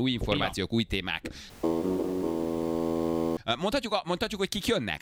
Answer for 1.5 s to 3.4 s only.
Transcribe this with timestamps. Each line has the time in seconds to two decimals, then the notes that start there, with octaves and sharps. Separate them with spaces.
1.63 E2
1.83 F#2
1.98 E2
2.03 F#2
2.23 E2